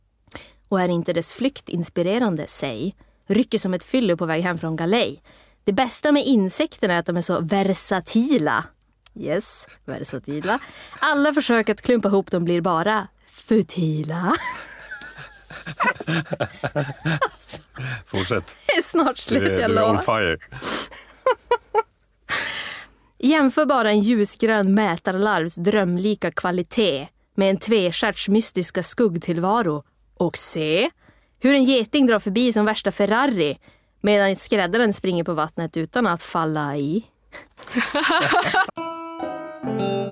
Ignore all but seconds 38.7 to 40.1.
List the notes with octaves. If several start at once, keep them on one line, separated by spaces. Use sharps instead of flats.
E4
D#4 F#5
C3 A3
G3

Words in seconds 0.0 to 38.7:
Och är inte dess flykt inspirerande, säg, rycker som ett fyllo på väg hem från galej. Det bästa med insekterna är att de är så versatila. Yes, versatila. Alla försök att klumpa ihop dem blir bara futila. Fortsätt. Det är snart Du slut, är, jag du är on lovar. fire. Jämför bara en ljusgrön mätarlarvs drömlika kvalitet med en tvestjärts mystiska skuggtillvaro och se hur en geting drar förbi som värsta Ferrari medan skräddaren springer på vattnet utan att falla i.